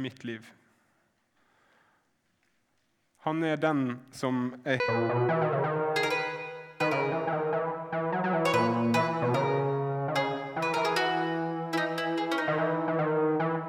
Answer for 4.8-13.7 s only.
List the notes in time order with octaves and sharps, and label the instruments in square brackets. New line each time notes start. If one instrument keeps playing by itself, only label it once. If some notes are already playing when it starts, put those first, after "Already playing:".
Already playing: [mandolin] B4
[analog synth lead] A#2
B2
E3
D#3
C#3
D#3
[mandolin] G#4
A#4
B4
[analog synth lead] D#3 [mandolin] B4
[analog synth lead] C#3 [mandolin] A#4
[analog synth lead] E3
E3
D#3
E3
E3
F#3
F#3
E3
[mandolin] C#5
[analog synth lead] A#2 [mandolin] B4
[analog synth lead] E3 [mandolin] B4
[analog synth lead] B2
[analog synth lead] C#3 [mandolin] A#4
[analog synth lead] D#3
[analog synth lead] C#3 [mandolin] G#4
[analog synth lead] E3
[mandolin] B4
[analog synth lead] E3 [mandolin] A#4
[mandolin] G#4
F#4
E4
D#4
E4
G#4
C#4
D#4
[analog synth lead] D#3
E3
E3
D#3
E3